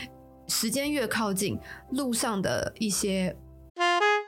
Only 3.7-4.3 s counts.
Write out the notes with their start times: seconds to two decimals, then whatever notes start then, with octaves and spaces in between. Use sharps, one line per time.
3.79 F4
4.00 G#4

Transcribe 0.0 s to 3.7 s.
时间越靠近，路上的一些。